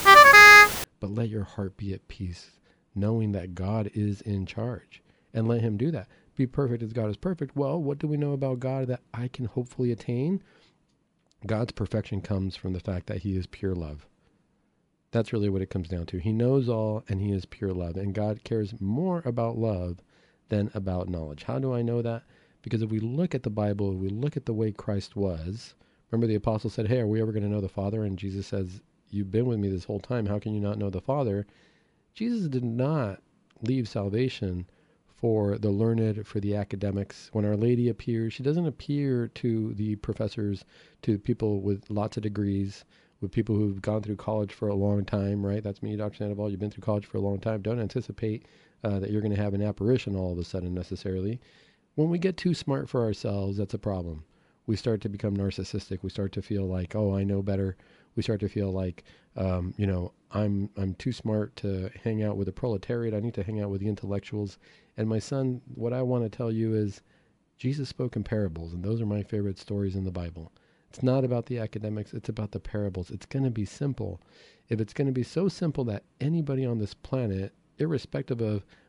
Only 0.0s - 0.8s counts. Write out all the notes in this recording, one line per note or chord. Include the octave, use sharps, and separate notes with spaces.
G4
D5
C#5
G#4